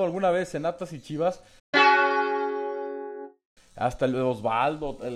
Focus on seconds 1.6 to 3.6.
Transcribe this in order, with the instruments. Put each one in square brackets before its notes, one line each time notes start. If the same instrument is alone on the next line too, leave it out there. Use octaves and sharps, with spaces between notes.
[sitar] C#4 F#4 G#4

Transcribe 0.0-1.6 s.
alguna vez en Atlas y Chivas,